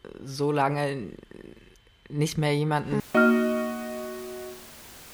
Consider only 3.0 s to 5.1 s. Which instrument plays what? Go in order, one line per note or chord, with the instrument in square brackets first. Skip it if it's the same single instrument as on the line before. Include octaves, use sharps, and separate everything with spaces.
[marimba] A#3 D#4 F6 [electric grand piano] F#4 D#5